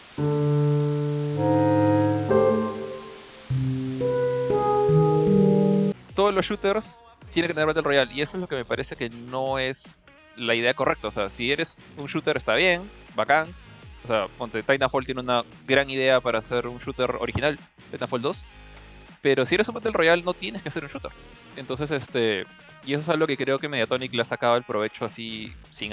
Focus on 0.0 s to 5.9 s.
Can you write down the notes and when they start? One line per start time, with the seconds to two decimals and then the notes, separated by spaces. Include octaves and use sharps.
0.18 D3
1.34 G#2
2.28 A3 G4 C5
3.50 C3
4.01 B4
4.50 G#4
4.89 D#3
5.27 G3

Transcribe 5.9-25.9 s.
todos los shooters tiene que tener Battle Royale. Y eso es lo que me parece que no es la idea correcta. O sea, si eres un shooter está bien, bacán. O sea, ponte, Titanfall tiene una gran idea para hacer un shooter original, Titanfall 2. Pero si eres un Battle Royale no tienes que ser un shooter. Entonces, este... Y eso es algo que creo que Mediatonic le ha sacado el provecho así sin